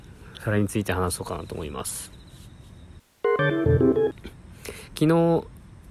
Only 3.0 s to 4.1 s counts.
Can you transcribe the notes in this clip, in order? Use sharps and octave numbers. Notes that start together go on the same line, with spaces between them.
G#4 A#4 F#5 C6
D3 C#5 A5 D6 G6 A6
E4
F2 B2 D3 A4
C4 E4 G4 G#4
A4 G#5